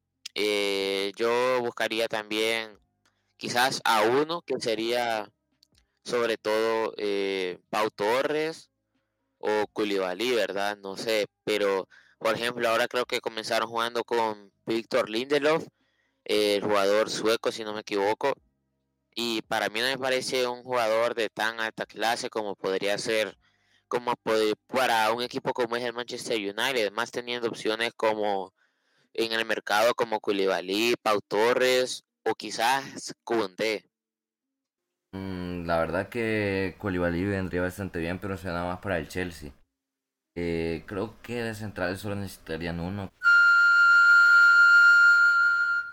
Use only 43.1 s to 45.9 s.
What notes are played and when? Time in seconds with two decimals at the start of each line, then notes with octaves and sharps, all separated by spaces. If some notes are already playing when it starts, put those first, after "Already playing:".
43.22 F6 F#6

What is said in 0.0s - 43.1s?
eh, yo buscaría también quizás a uno que sería sobre todo eh, Pau Torres o Koulibaly, ¿verdad? No sé, pero por ejemplo, ahora creo que comenzaron jugando con Víctor Lindelof, el jugador sueco, si no me equivoco. Y para mí no me parece un jugador de tan alta clase como podría ser como para un equipo como es el Manchester United, más teniendo opciones como en el mercado como Koulibaly, Pau Torres o quizás Koundé. Mm, la verdad que Koulibaly vendría bastante bien, pero se nada más para el Chelsea. Eh, creo que de centrales solo necesitarían uno.